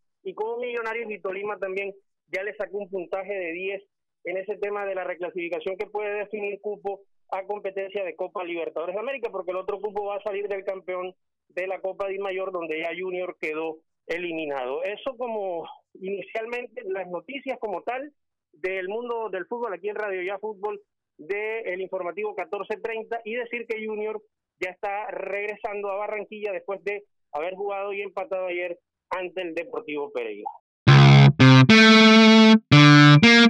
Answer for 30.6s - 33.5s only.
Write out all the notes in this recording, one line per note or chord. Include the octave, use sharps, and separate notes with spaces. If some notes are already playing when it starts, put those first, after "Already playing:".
C#2
C3
A3
D3
A#3